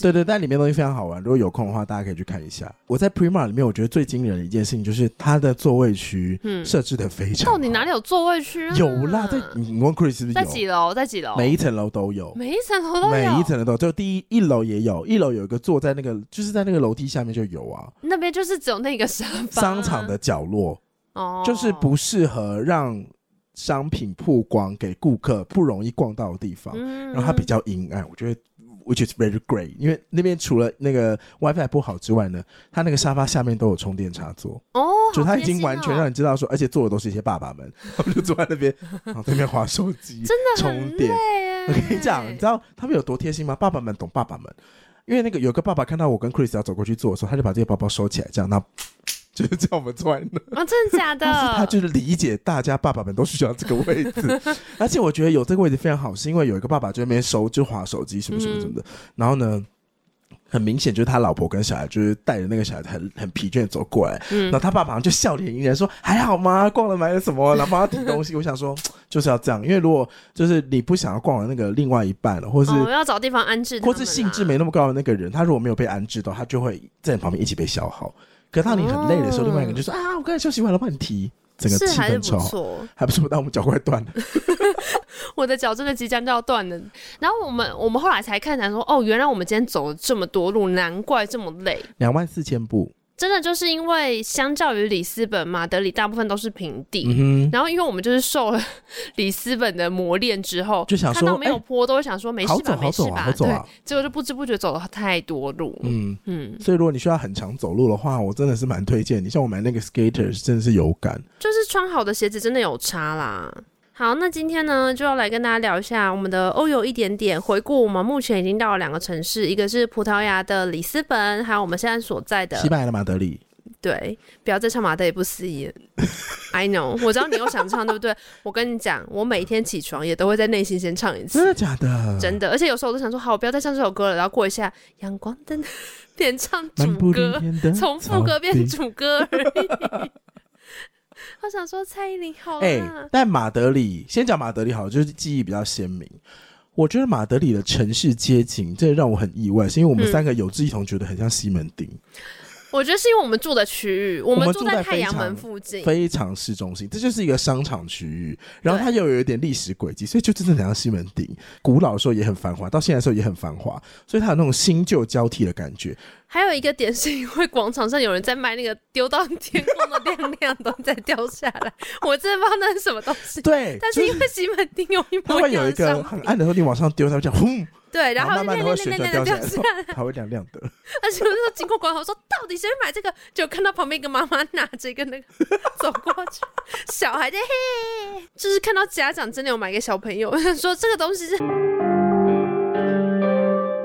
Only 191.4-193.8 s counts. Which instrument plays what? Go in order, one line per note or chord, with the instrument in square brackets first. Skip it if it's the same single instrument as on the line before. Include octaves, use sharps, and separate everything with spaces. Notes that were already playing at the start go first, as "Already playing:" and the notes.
Already playing: [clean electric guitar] D3 [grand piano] G#4
[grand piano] G4
[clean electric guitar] G2 [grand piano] F4
[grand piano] G4
[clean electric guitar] D3
[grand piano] G4
[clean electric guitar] G3 [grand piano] G#4
[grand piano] C5 [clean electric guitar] D5